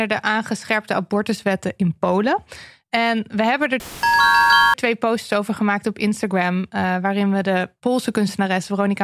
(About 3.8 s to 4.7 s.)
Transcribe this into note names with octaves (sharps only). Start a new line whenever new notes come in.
A#5 G#6
G#6
C#6 F6 G6
A#5 G#6
C#6 F6 G#6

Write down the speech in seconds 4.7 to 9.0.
twee posts over gemaakt op Instagram, eh, waarin we de Poolse kunstenares Veronica